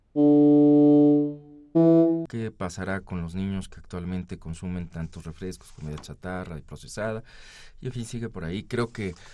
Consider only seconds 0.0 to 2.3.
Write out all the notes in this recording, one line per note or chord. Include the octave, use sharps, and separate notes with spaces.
D3
E3